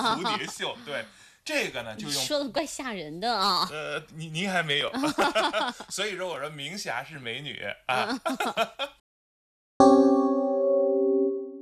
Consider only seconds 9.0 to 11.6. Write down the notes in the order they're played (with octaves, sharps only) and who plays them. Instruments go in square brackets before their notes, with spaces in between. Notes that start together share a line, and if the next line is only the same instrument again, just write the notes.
[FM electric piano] C4 C#4 G4 C#5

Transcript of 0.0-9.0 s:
蝴蝶袖。对，这个呢就用说的怪吓人的啊！呃，您您还没有，所以说我说明霞是美女啊。